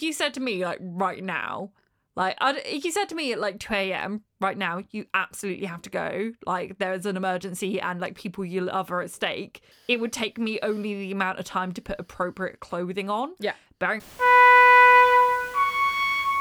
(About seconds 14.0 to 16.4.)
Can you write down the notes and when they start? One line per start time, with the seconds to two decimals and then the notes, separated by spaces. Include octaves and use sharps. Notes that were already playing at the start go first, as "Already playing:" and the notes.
14.22 B4
15.56 C#6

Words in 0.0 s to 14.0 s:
you said to me like right now, like I'd, if you said to me at like 2 a.m. right now, you absolutely have to go. Like there's an emergency and like people you love are at stake. It would take me only the amount of time to put appropriate clothing on. Yeah. Bearing